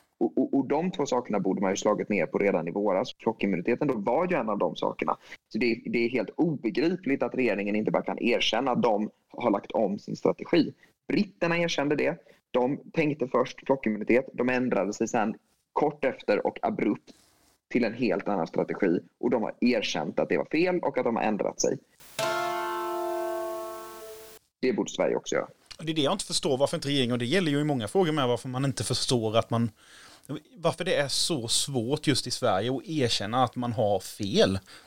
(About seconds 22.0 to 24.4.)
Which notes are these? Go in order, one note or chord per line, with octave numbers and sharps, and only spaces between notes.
A3 F4